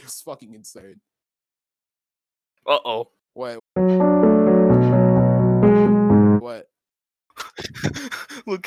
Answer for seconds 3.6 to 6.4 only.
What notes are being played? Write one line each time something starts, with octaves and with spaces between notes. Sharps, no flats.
F#3
D4
A3
F#3
B2
F#3
B2
F#3
G#3
G#3
G#2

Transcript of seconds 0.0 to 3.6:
is fucking insane. Uh oh. What